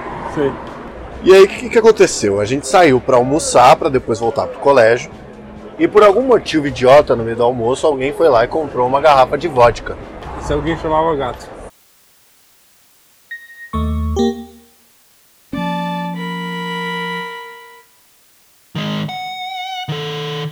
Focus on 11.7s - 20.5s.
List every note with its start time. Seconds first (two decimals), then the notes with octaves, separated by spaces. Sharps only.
13.31 A#6
13.73 D#2 A3 C#6
14.16 A#3 G4
15.53 F3 A#3 C#4 D5 A5
16.16 A#4 B5
18.75 D#3 G#3
19.09 F#5
19.89 D#3 A4